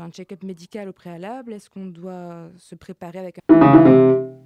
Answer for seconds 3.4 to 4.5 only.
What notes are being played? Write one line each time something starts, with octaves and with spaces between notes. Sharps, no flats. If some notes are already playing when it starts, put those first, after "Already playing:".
E3
C#3
E3
C3